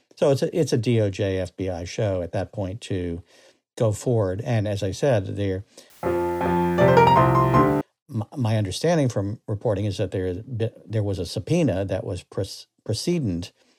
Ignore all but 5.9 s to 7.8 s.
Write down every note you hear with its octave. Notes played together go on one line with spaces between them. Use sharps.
F2 F3
F2 F3
F2 C3 G3 D5
C5
A#4
A#5
C2 C3 F3 C6
C6
D2 D3 G3 C6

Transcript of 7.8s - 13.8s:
my understanding from reporting is that there there was a subpoena that was precedent